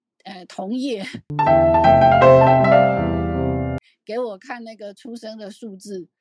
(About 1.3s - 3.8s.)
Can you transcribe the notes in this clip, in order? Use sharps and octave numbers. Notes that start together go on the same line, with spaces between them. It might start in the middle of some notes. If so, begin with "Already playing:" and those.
Already playing: D3
A5
E2 E5 G5
A5
F1 E5 G5
G5
F5
C3 C5 E5
A5
E5 G5
G3 E5
D5 F5
E2
C3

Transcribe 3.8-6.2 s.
给我看那个出生的数字。